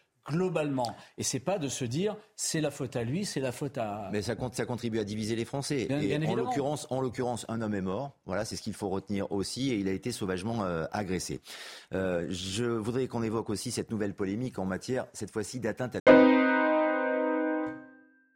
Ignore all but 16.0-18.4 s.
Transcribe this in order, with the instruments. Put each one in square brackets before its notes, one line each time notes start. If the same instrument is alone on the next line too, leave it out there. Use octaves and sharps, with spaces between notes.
[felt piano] C4 D#4 B4 C5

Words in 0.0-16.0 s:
globalement. Et c'est pas de se dire c'est la faute à lui, c'est la faute à. Mais ça, ça contribue à diviser les Français. et en l'occurrence, en l'occurrence, un homme est mort. Voilà, c'est ce qu'il faut retenir aussi, et il a été sauvagement euh, agressé. Euh, je voudrais qu'on évoque aussi cette nouvelle polémique en matière, cette fois-ci, d'atteinte à